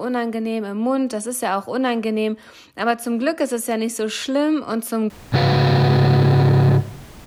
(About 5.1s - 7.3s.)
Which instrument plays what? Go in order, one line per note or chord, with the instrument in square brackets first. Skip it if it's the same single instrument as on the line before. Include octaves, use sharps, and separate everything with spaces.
[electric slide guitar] G#2 C#3 F#4 B4 F5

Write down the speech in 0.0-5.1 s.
unangenehm im Mund. Das ist ja auch unangenehm. Aber zum Glück ist es ja nicht so schlimm und zum